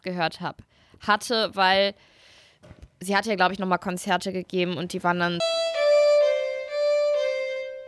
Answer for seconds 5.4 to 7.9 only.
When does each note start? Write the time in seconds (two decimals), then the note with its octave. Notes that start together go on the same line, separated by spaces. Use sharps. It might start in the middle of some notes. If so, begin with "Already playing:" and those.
Already playing: E5
5.76 D5
6.22 C5
6.70 D5
7.16 C5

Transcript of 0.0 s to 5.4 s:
gehört habe. Hatte, weil sie hatte ja, glaube ich, nochmal Konzerte gegeben und die waren dann